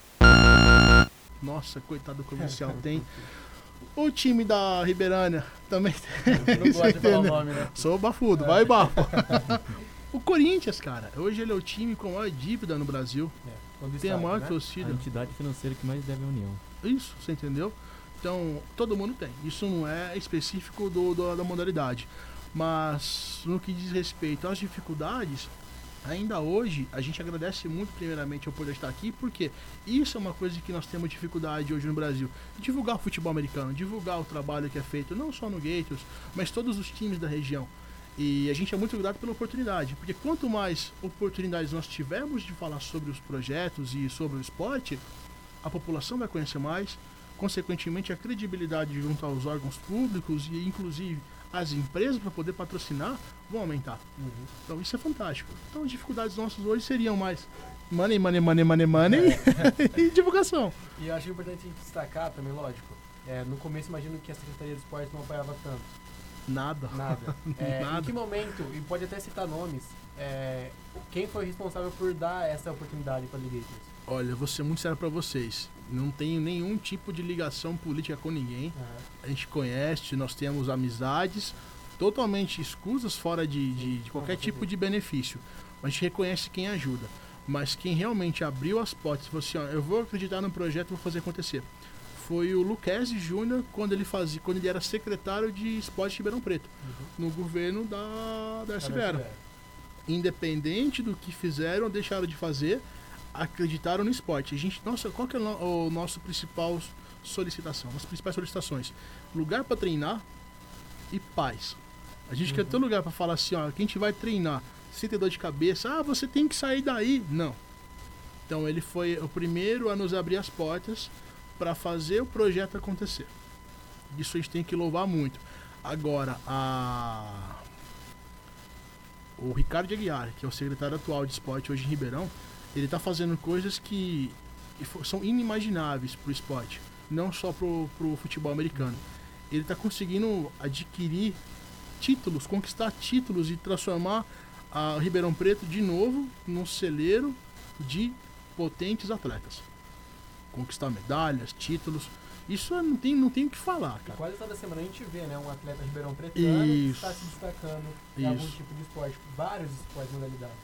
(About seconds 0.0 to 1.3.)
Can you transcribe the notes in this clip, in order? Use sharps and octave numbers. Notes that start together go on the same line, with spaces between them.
A#1 F6